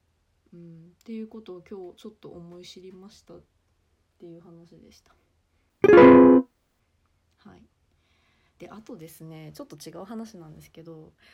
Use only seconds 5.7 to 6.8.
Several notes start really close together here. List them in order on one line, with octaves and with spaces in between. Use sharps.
G4 G#4 F4 B4 C4